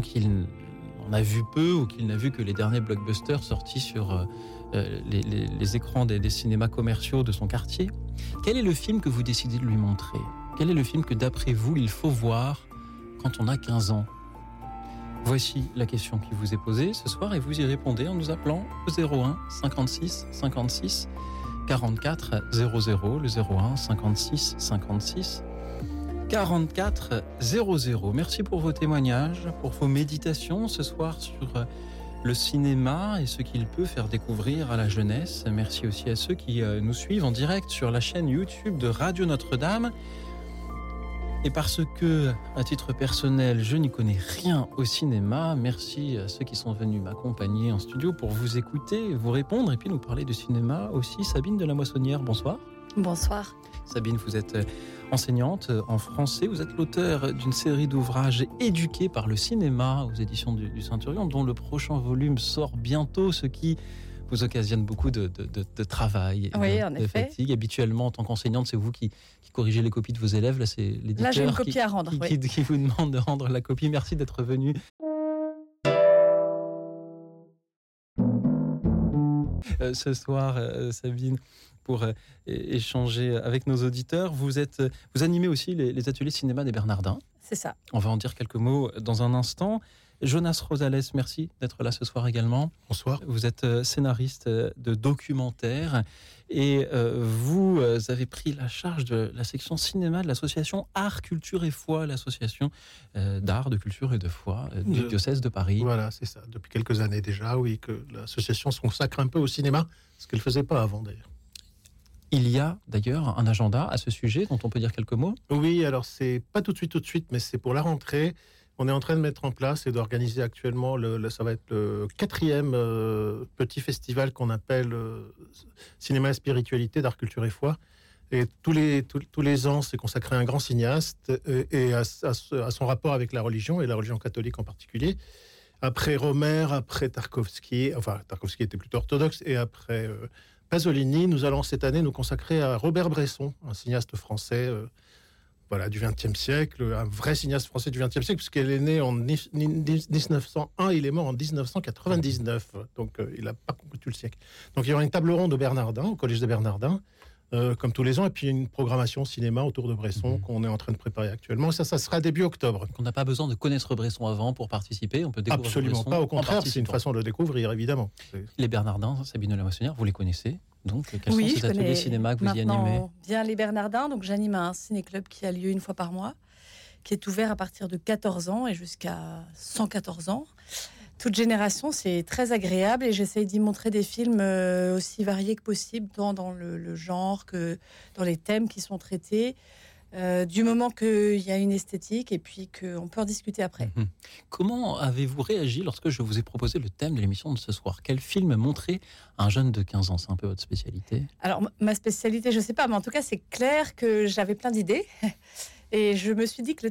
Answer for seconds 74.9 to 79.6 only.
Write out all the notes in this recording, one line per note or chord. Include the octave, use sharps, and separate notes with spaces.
D#4
E3 G3 E4 D5
A#2 G3 B3
D#3 G#3 B3
G#1 F2 E3 A3
D3
E1